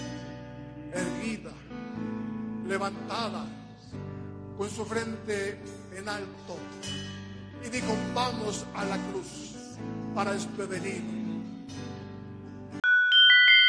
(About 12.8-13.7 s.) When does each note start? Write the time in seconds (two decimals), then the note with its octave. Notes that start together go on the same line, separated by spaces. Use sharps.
12.84 F#6
13.12 G7
13.30 B6
13.48 C7